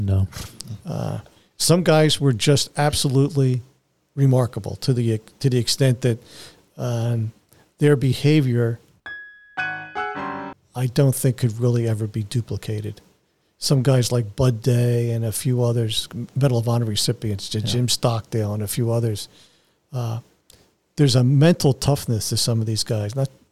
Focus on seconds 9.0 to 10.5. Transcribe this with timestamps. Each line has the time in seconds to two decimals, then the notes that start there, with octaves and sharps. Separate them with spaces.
9.06 G#6
9.57 G#1 F#5 F#6 G#6 D#7
9.95 G#4 F#5 E6 F#6
10.15 G1 F#2 G3 C6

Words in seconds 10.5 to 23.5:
I don't think, could really ever be duplicated. Some guys like Bud Day and a few others, Medal of Honor recipients, Jim Stockdale and a few others. Uh, there's a mental toughness to some of these guys, not